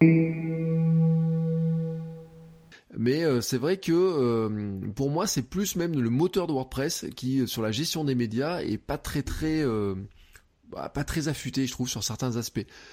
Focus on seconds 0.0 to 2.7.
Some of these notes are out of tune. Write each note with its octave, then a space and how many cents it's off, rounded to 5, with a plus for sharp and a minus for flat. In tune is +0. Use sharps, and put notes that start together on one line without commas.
E3 -25